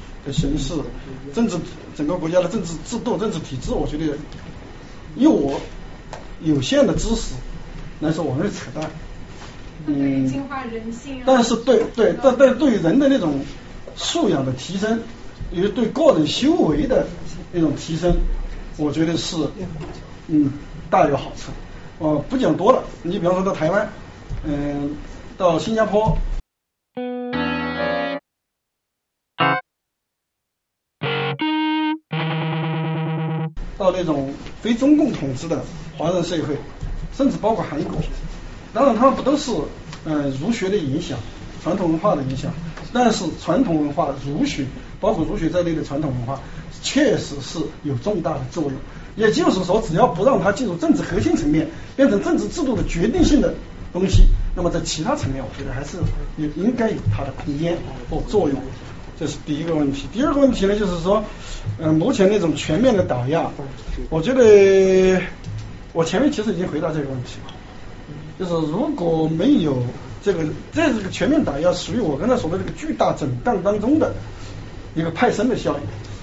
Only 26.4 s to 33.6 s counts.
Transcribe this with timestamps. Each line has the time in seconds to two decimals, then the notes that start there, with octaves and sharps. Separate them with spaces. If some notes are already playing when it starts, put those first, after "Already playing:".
26.97 B3
27.34 E2 C#4 D4 E5 A5
27.73 C#3 F3 D5
29.40 C#3 E3 C5 F#5
31.03 C#3 A#4
31.41 D#4
32.13 D#3 E3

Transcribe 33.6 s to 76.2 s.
到那种非中共统治的华人社会，甚至包括韩国，当然他们不都是嗯儒学的影响，传统文化的影响，但是传统文化儒学，包括儒学在内的传统文化，确实是有重大的作用。也就是说，只要不让它进入政治核心层面，变成政治制度的决定性的东西，那么在其他层面，我觉得还是有应该有它的空间和作用。这是第一个问题，第二个问题呢，就是说，嗯，目前那种全面的打压，我觉得我前面其实已经回答这个问题了，就是如果没有这个，这这个全面打压属于我刚才说的这个巨大震荡当中的一个派生的效应，